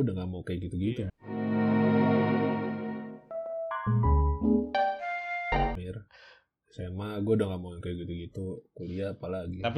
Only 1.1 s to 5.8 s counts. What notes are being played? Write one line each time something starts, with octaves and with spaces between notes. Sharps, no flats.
A2 C3 D#3 C4 F#4 A#4
E5
E5
A#5 C6 D6 F#6 G#6
A#2 G#3
D2 C#4 G#4 B5
A3 B3 D4 G#4
D5 G5
F5
F#1 C4 D5 G5 A#5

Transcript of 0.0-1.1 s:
udah nggak mau kayak gitu-gitu Iya.